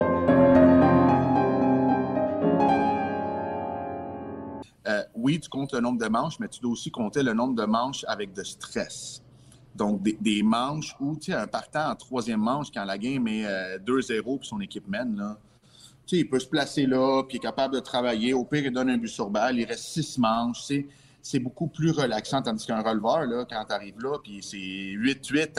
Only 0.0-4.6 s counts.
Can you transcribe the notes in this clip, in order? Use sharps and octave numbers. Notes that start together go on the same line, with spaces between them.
F2 C5
C3 F3 C4 C#5
F2 D#5
C3 F3 C4 G5
C3 G#5
G3 C4 G5
C3 G#5
G3 C4 G5
G2 D#5
F3 G#3 C#4
G#5
G5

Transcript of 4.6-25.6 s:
euh, oui, tu comptes le nombre de manches, mais tu dois aussi compter le nombre de manches avec de stress. Donc, des, des manches où, tu sais, un partant en troisième manche, quand la game est euh, 2-0 puis son équipe mène, là, tu sais, il peut se placer là, puis il est capable de travailler. Au pire, il donne un but sur balle. Il reste six manches. C'est, c'est beaucoup plus relaxant, tandis qu'un releveur, là, quand tu arrives là, puis c'est 8-8